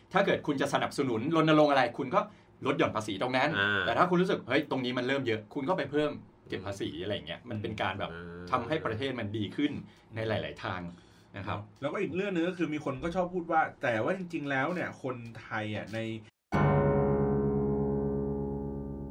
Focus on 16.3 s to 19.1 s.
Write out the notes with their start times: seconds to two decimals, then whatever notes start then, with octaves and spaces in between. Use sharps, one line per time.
16.52 G1 C#2 F#5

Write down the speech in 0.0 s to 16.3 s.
ถ้าเกิดคุณจะสนับสนุนรณรงค์อะไรคุณก็ลดหย่อนภาษีตรงนั้นอ่าแต่ถ้าคุณรู้สึกเฮ้ยตรงนี้มันเริ่มเยอะ คุณก็ไปเพิ่มเก็บภาษีอะไรอย่างเงี้ยมันเป็นการแบบอ่าทำให้ประเทศมันดีขึ้นในหลาย ๆ ทางนะครับแล้วก็อีกเรื่องนึงก็คือมีคนก็ชอบพูดว่า แต่ว่าจริง ๆ แล้วเนี่ยคนไทยอะใน